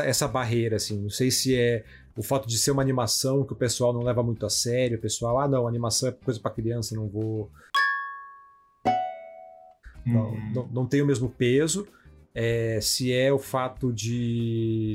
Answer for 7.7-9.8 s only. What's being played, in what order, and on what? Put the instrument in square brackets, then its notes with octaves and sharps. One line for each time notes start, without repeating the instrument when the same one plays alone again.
[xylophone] C#6 G#6 A6
[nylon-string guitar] E5 F#5